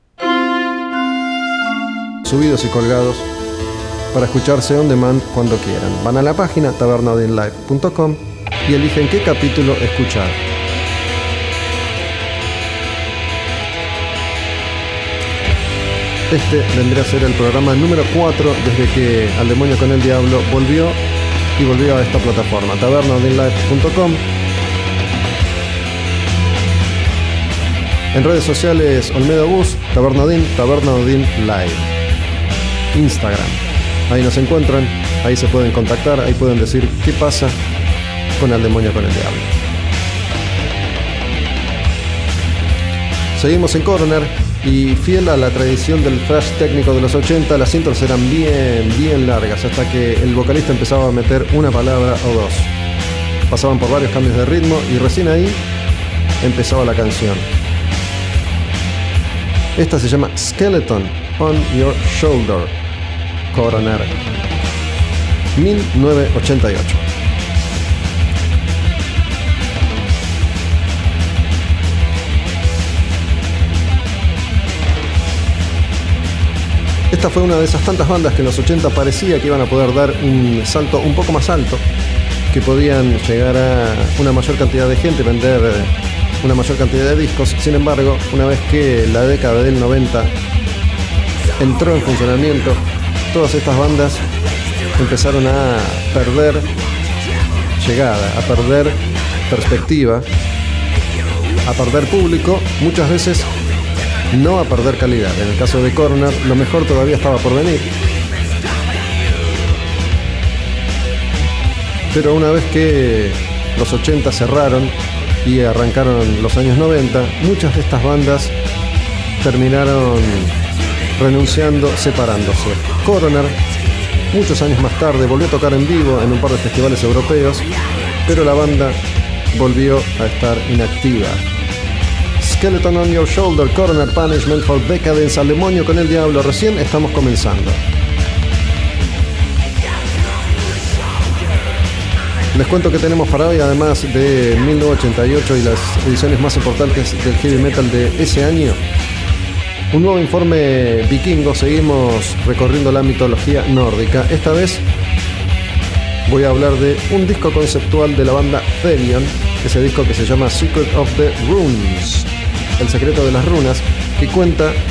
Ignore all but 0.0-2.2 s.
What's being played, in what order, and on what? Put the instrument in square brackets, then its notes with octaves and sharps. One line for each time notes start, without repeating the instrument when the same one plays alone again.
[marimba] C4 E4 C5 [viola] F4
[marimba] C4 C6 F#6 [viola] F5
[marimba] A3 C#4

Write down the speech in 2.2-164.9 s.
subidos y colgados para escucharse on demand cuando quieran. Van a la página tabernadinlive.com y eligen qué capítulo escuchar. Este vendría a ser el programa número 4 desde que Al Demonio con el Diablo volvió y volvió a esta plataforma, tabernadinlive.com. En redes sociales, Olmedo Bus, Tabernadin, Tabernadin Live. Instagram. Ahí nos encuentran, ahí se pueden contactar, ahí pueden decir qué pasa con el demonio con el diablo. Seguimos en Corner y fiel a la tradición del thrash técnico de los 80, las intros eran bien, bien largas hasta que el vocalista empezaba a meter una palabra o dos. Pasaban por varios cambios de ritmo y recién ahí empezaba la canción. Esta se llama Skeleton on Your Shoulder, Coroner, 1988. Esta fue una de esas tantas bandas que en los 80 parecía que iban a poder dar un salto un poco más alto, que podían llegar a una mayor cantidad de gente, vender una mayor cantidad de discos. Sin embargo, una vez que la década del 90 entró en funcionamiento, todas estas bandas empezaron a perder llegada, a perder perspectiva, a perder público, muchas veces no a perder calidad. En el caso de Corner, lo mejor todavía estaba por venir. Pero una vez que los 80 cerraron y arrancaron los años 90, muchas de estas bandas terminaron renunciando, separándose. Coroner, muchos años más tarde, volvió a tocar en vivo en un par de festivales europeos, pero la banda volvió a estar inactiva. Skeleton on Your Shoulder, Coroner Punishment for Decadence, al demonio con el diablo, recién estamos comenzando. Les cuento que tenemos para hoy, además de 1988 y las ediciones más importantes del heavy metal de ese año, un nuevo informe vikingo. Seguimos recorriendo la mitología nórdica. Esta vez voy a hablar de un disco conceptual de la banda Therion, ese disco que se llama Secret of the Runes, el secreto de las runas, que cuenta